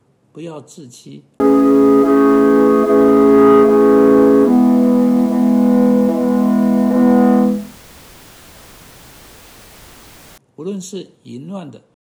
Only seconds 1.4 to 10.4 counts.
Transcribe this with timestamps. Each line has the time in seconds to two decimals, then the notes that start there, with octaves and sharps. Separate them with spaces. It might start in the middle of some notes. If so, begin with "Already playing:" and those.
Already playing: E3 A3 C#4 G#4
2.02 E3 A3 C#4 G#4
2.84 E3 A3 C#4 G#4
3.65 E3 A3 C#4 G#4
4.46 E3 G#3 B3
5.27 E3 G#3 B3
6.08 E3 G#3 B3
6.90 E3 G#3 B3